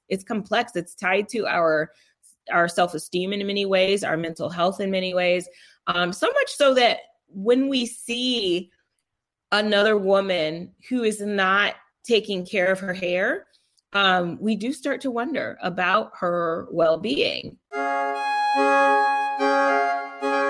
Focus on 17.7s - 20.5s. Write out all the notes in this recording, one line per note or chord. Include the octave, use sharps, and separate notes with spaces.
C#4 G#4 F5
G#5
C#4 G#4
C#4 G#4 G5
F5
C#4 G#4 G#5
G5